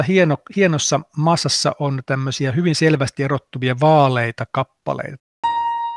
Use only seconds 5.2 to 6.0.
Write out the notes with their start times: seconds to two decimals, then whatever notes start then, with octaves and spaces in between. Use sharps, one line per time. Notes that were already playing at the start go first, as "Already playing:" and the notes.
5.44 A#5